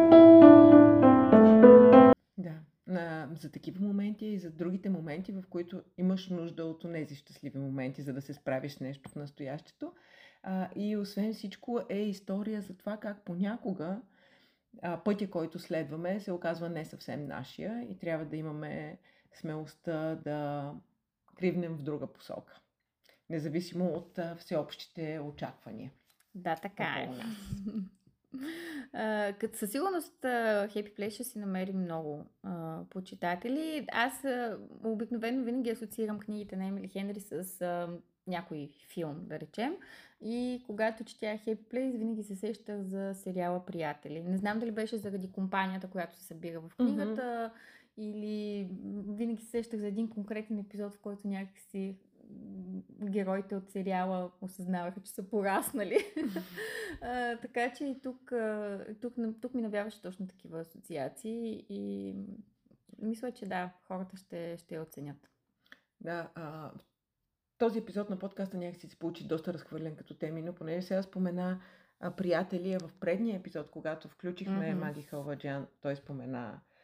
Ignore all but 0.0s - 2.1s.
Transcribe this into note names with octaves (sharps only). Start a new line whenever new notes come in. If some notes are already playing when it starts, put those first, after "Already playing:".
Already playing: E4
E4
D4
D4
C4
A3
B3
C4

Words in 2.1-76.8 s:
Да, а, за такива моменти и за другите моменти, в които имаш нужда от тези щастливи моменти, за да се справиш с нещо в настоящето. А, и освен всичко е история за това как понякога а, пътя, който следваме, се оказва не съвсем нашия и трябва да имаме смелостта да кривнем в друга посока. Независимо от а, всеобщите очаквания. Да, така е. Като със сигурност Happy Place ще си намери много uh, почитатели. Аз uh, обикновено винаги асоциирам книгите на Емили Хенри с uh, някой филм, да речем. И когато четях Happy Place, винаги се сещах за сериала Приятели. Не знам дали беше заради компанията, която се събира в книгата, mm-hmm. или винаги се сещах за един конкретен епизод, в който някакси героите от сериала осъзнаваха, че са пораснали. а, така че и тук, тук, тук ми навяваше точно такива асоциации и мисля, че да, хората ще, ще я оценят. Да, а, този епизод на подкаста някакси се получи доста разхвърлен като теми, но понеже сега спомена а, приятели, в предния епизод, когато включихме mm-hmm. Маги Халваджан, той спомена